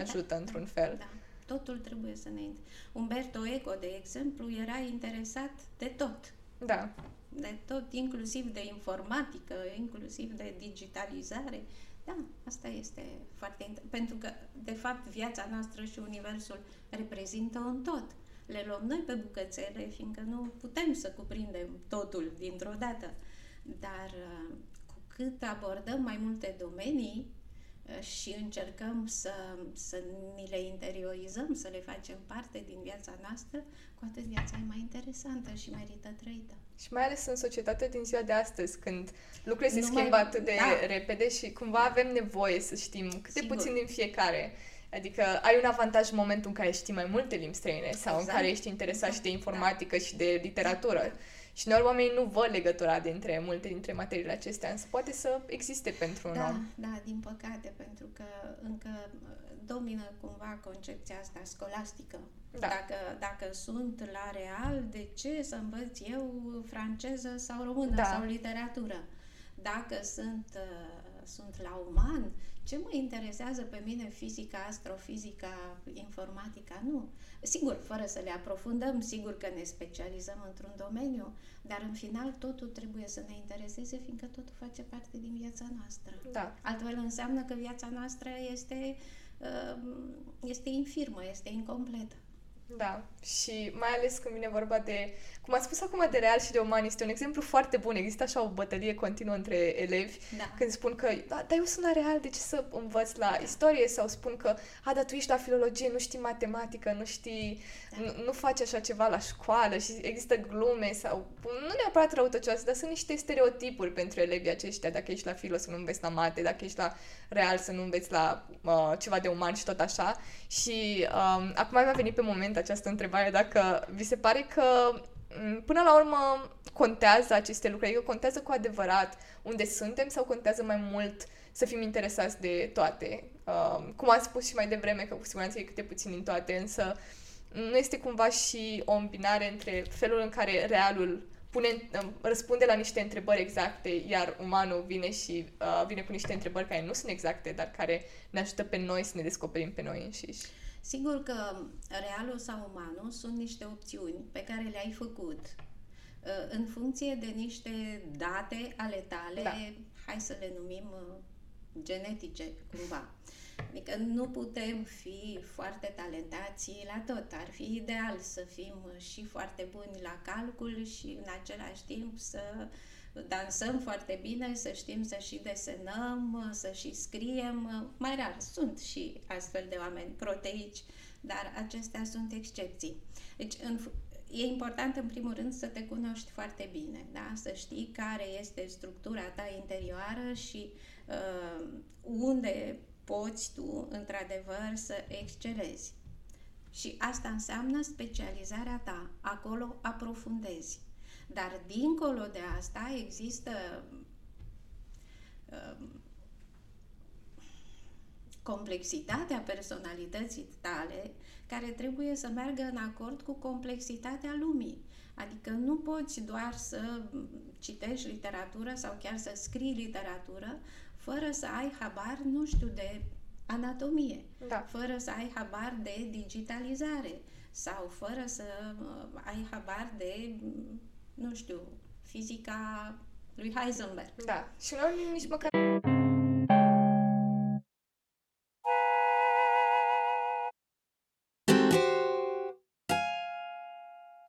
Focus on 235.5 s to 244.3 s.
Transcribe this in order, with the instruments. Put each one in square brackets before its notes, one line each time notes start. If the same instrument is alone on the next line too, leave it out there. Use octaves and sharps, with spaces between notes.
[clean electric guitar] G3 E4 B4
G#2 C#3 C4
C#2 G#3 C#5 G5
[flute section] B4 F5 G#5 A#5
[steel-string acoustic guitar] G#3 C4 D#4 F#4 G4 A4
F#4 G4 C5
F5 G#5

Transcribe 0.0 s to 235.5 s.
ajută da, într-un fel. Da. Totul trebuie să ne... Umberto Eco, de exemplu, era interesat de tot. Da. De tot, inclusiv de informatică, inclusiv de digitalizare. Da, asta este foarte interesant. Pentru că, de fapt, viața noastră și Universul reprezintă un tot. Le luăm noi pe bucățele, fiindcă nu putem să cuprindem totul dintr-o dată. Dar uh, cu cât abordăm mai multe domenii, uh, și încercăm să, să ni le interiorizăm, să le facem parte din viața noastră, cu atât viața e mai interesantă și merită trăită. Și mai ales în societatea din ziua de astăzi, când lucrurile se schimbă atât de da. repede și cumva avem nevoie să știm câte Sigur. puțin din fiecare. Adică ai un avantaj în momentul în care știi mai multe limbi străine sau exact. în care ești interesat exact. și de exact. informatică da. și de literatură. Exact. Și uneori oamenii nu văd legătura dintre multe dintre materiile acestea, însă poate să existe pentru un da, om. Da, din păcate, pentru că încă domină cumva concepția asta scolastică da. Dacă, dacă sunt la real, de ce să învăț eu franceză sau română da. sau literatură? Dacă sunt, uh, sunt la uman, ce mă interesează pe mine fizica, astrofizica, informatica? Nu. Sigur, fără să le aprofundăm, sigur că ne specializăm într-un domeniu, dar în final totul trebuie să ne intereseze, fiindcă totul face parte din viața noastră. Da. Altfel înseamnă că viața noastră este, uh, este infirmă, este incompletă. Da, și mai ales când vine vorba de, cum am spus acum de real și de uman, este un exemplu foarte bun. Există așa o bătălie continuă între elevi da. când spun că, da, dar eu sunt la real, de ce să învăț la istorie? Sau spun că, a, dar tu ești la filologie, nu știi matematică, nu știi, da. nu, nu faci așa ceva la școală și există glume sau, nu neapărat răutăcioase, dar sunt niște stereotipuri pentru elevii aceștia, dacă ești la filo să nu înveți la mate, dacă ești la real să nu înveți la uh, ceva de uman și tot așa. Și um, acum mi-a venit pe moment această întrebare dacă vi se pare că mm, până la urmă contează aceste lucruri, adică contează cu adevărat unde suntem sau contează mai mult să fim interesați de toate. Um, cum am spus și mai devreme, că cu siguranță e câte puțin din toate, însă nu este cumva și o îmbinare între felul în care realul pune, um, răspunde la niște întrebări exacte, iar umanul vine și uh, vine cu niște întrebări care nu sunt exacte, dar care ne ajută pe noi să ne descoperim pe noi înșiși. Sigur că realul sau umanul sunt niște opțiuni pe care le-ai făcut uh, în funcție de niște date ale tale, da. hai să le numim uh, genetice, cumva. Adică nu putem fi foarte talentați la tot. Ar fi ideal să fim și foarte buni la calcul și în același timp să dansăm foarte bine, să știm să și desenăm, să și scriem. Mai rar sunt și astfel de oameni proteici dar acestea sunt excepții. Deci, în, e important, în primul rând, să te cunoști foarte bine, da? să știi care este structura ta interioară și uh, unde poți tu, într-adevăr, să excelezi. Și asta înseamnă specializarea ta. Acolo aprofundezi. Dar dincolo de asta există uh, complexitatea personalității tale care trebuie să meargă în acord cu complexitatea lumii. Adică nu poți doar să citești literatură sau chiar să scrii literatură fără să ai habar, nu știu, de anatomie, da. fără să ai habar de digitalizare sau fără să uh, ai habar de, nu știu, fizica lui Heisenberg. Da, și nu nici măcar